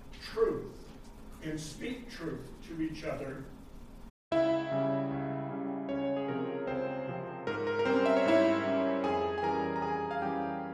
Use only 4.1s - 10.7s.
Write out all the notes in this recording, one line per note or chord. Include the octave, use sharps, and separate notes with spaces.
C#2 E4 E5
C#3 G3 C#4
C#2
C#3 G3 C#4
C#2 C#4 C#5
G#4
C3 F3 C4 A#4
C#2 C4 C5
C3 F3 C4
G#2 A#4
A#4
A#4
G3 C4 C#4 C5
E5
C#5
G#2 E4 E5
G3 C#4
F2 G#4 G#5
G#5
E3 G3 C#4 A#4 A#5
A#5
F2 G#4 G#5
F5
E3 G3 C#4 G4 G5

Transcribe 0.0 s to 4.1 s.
truth and speak truth to each other.